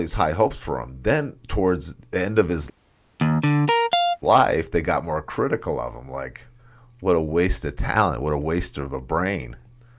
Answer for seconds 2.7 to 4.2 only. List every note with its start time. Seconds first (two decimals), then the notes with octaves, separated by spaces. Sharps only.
3.21 D#2
3.43 D3
3.69 A#4
3.93 F5